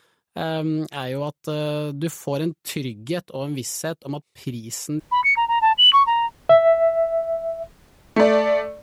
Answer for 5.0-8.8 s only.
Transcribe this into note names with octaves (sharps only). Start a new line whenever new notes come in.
B5
C#7
A#5
A#5
A5
F#7
C#6
A#5
E5
A3 D5